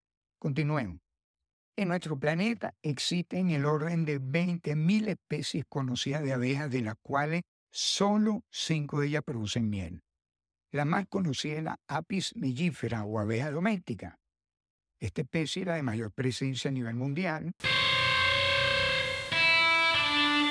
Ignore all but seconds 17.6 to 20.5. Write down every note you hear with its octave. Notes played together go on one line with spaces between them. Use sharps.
C5 C#5
E4
D4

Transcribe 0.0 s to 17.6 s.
continuemos. En nuestro planeta existen el orden de 20.000 especies conocidas de abejas, de las cuales solo cinco de ellas producen miel. La más conocida es la Apis mellifera o abeja doméstica. Esta especie es la de mayor presencia a nivel mundial.